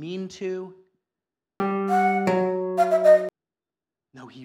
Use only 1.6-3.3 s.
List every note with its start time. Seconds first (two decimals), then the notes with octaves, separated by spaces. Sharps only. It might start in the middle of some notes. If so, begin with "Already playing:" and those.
Already playing: G3
1.89 F#5
2.27 F#3
2.78 F5
2.91 E5
3.04 D#5